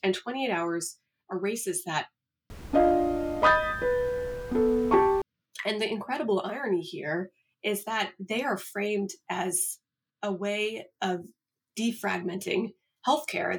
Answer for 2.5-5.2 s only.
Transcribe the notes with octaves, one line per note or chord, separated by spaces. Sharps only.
D4 F4 D#5 F5
D#5 B5 D#6 G6 A6
B4
B3 A4
G4 A5 C#6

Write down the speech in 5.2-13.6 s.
And the incredible irony here is that they are framed as a way of defragmenting healthcare.